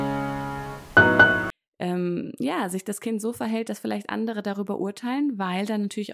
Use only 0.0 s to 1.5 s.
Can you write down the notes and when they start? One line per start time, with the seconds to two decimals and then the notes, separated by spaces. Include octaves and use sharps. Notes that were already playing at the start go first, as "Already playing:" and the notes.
Already playing: C#3 G#3 C#4
0.97 A2 F#3 B3 D#4 F#6
1.19 F#6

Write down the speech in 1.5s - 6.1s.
ähm, ja, sich das Kind so verhält, dass vielleicht andere darüber urteilen, weil da natürlich